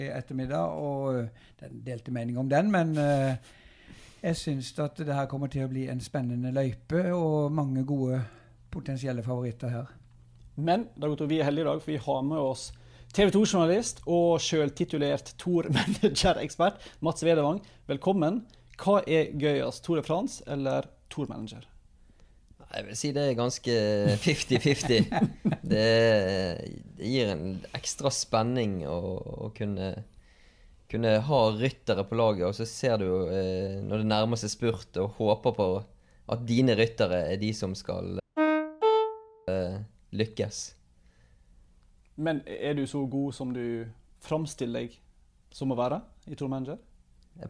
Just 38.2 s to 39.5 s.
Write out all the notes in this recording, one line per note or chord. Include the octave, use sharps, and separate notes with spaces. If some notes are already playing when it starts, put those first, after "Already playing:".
D#4
A4